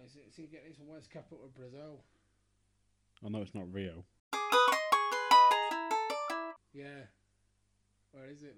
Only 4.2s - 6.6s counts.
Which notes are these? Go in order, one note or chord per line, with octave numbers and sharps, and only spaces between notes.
G#4 D6
B4 D#6
C#6
D#5 C6
G#4 C#6
B4 C6
D#5 B5
G#4 A#5
E4
A4
D5
E4